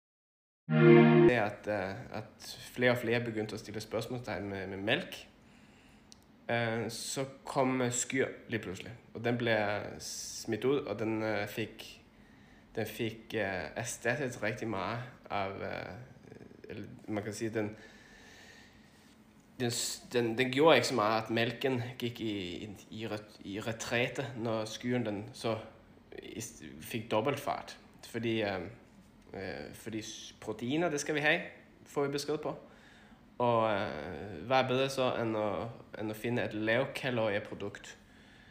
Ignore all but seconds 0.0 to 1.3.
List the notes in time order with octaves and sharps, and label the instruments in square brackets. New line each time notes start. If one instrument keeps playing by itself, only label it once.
[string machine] D#3 A#3 F4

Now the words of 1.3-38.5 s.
at, øh, at flere og flere begyndte at stille spørgsmålstegn med, med mælk. Øh, så kom øh, skyr lige pludselig, og den blev smidt ud, og den fik, den fik erstattet rigtig meget af, eller man kan sige, den, den, den, den gjorde ikke så meget, at mælken gik i, i, i retræte, når skyren den så fik dobbelt fart. Fordi Øh, Øh, fordi proteiner, det skal vi have, får vi besked på. Og øh, hvad er bedre så, end at, end at finde et lavkalorieprodukt,